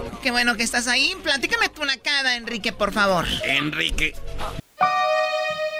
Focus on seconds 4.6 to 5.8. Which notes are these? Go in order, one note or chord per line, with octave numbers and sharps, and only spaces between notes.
D#5 F#5 D6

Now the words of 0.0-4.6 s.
Qué bueno que estás ahí. Platícame tu nacada, Enrique, por favor. Enrique.